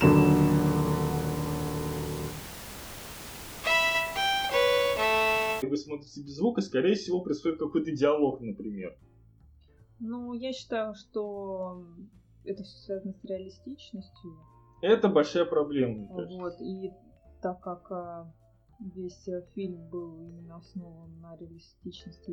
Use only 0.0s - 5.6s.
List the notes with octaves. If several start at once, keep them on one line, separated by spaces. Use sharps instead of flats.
D#1 D3 F#3 E7
E5 B5
G5
B4 C#5
A3 E5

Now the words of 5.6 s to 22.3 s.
и вы смотрите без звука, скорее всего, происходит какой-то диалог, например. Ну, я считаю, что это все связано с реалистичностью. Это большая проблема. Вот, и так как а, весь э, фильм был именно основан на реалистичности